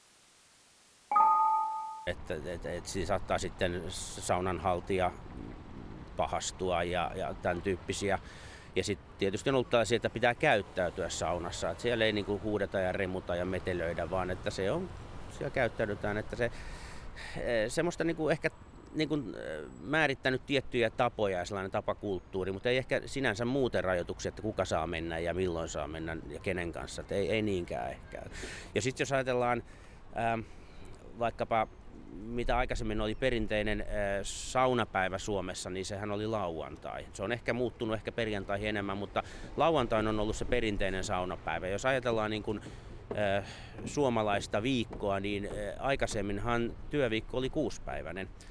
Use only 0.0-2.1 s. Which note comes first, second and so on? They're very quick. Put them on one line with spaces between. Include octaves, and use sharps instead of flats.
G#5 D#6 A5